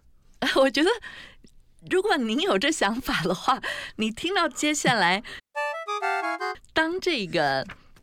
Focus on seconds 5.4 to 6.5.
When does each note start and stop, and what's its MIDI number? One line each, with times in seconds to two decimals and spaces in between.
5.56 5.72 74
5.56 5.72 81
5.73 5.83 76
5.88 5.97 68
5.88 5.97 86
5.88 5.97 87
6.02 6.20 67
6.02 6.20 77
6.02 6.20 78
6.02 6.20 81
6.22 6.35 64
6.22 6.35 77
6.22 6.35 80
6.22 6.35 85
6.40 6.51 66
6.40 6.51 68
6.40 6.51 84
6.40 6.51 91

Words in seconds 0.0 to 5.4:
我觉得，如果您有这想法的话，你听到接下来